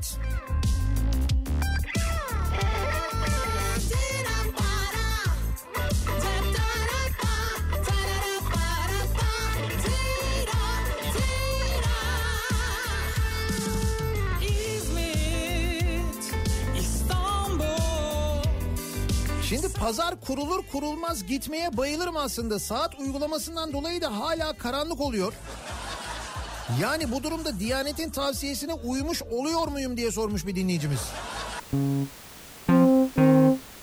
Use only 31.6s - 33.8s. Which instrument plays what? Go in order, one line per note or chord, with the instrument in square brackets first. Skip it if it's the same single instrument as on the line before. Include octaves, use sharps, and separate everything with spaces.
[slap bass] C#3
[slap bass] F3 [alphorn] C4
[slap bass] D#3 [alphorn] C4